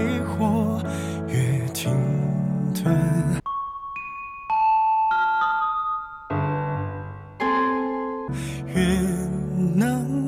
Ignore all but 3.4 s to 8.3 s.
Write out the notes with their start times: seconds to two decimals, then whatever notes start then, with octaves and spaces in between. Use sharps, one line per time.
3.46 C#6
3.96 D#7
4.50 A5
5.11 F6
5.41 D#6
6.30 G1
7.40 C4 A4 G#5 C6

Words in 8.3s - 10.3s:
越难